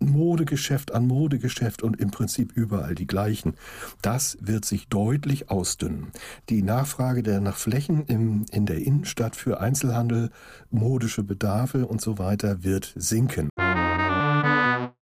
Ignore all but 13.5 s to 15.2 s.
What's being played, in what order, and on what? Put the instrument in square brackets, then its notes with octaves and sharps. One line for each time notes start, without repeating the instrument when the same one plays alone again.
[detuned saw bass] F#2 [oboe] F4
[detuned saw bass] F2 [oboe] D#4
[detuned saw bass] F#2 [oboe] D#4
[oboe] D4
[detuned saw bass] D3
[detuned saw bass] D3 [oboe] B3
[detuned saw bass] B2